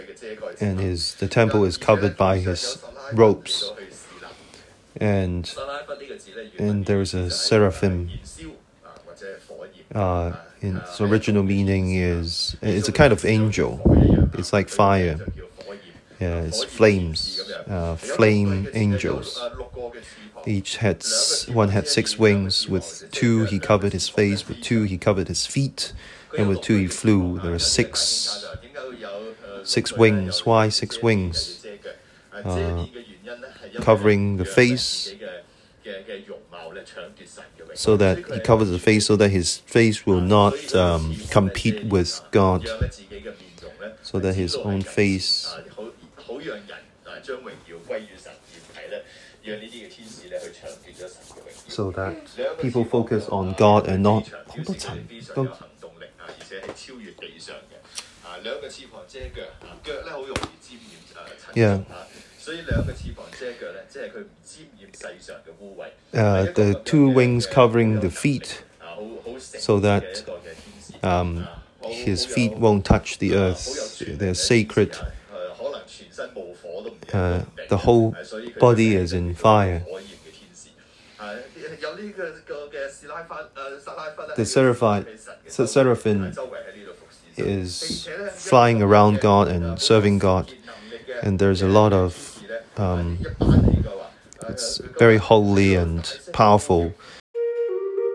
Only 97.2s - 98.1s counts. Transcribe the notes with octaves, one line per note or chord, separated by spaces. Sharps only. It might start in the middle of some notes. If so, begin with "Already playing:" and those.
A#4
A#4
F#4
G4
A#4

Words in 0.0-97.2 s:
and his the temple is covered by his robes. And and there is a seraphim. Uh, in its original meaning is it's a kind of angel. It's like fire. Yeah, it's flames, uh, flame angels. Each had one had six wings. With two, he covered his face. With two, he covered his feet, and with two, he flew. There are six six wings. Why six wings? Uh, covering the face, so that he covers the face, so that his face will not um, compete with God, so that his own face so that people focus on God and not 好多尘 都行动力啊，而且系超越地上嘅。啊，两个翅膀遮脚，啊脚咧好容易沾染诶尘 Yeah. Uh, the two wings covering the feet so that um, his feet won't touch the earth. They're sacred. Uh, the whole body is in fire. The seraphite, seraphim is flying around God and serving God, and there's a lot of um, it's very holy and powerful.